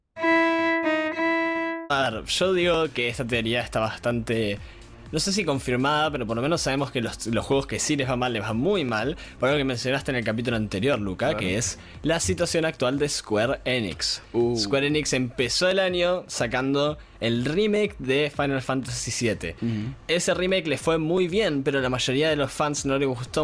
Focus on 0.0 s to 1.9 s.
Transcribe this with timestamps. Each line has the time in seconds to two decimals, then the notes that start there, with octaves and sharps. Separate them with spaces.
0.20 E4
0.84 D#4
1.16 E4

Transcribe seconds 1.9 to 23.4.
A ver, yo digo que esta teoría está bastante. No sé si confirmada, pero por lo menos sabemos que los, los juegos que sí les va mal, les va muy mal. Por algo que mencionaste en el capítulo anterior, Luca, Claro. que es la situación actual de Square Enix. Uh. Square Enix empezó el año sacando el remake de Final Fantasy VII. Ese remake le fue muy bien, pero la mayoría de los fans no le gustó